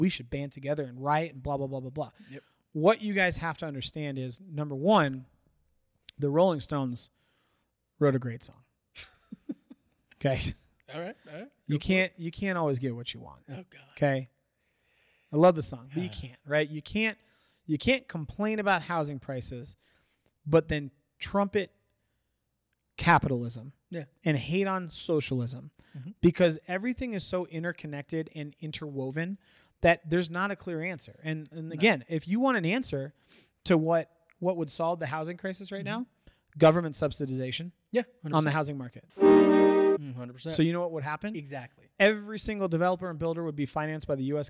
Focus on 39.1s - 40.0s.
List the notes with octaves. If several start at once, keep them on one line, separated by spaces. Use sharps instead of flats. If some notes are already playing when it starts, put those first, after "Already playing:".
G3 A#3 D4 D#4 G4
D#4 G4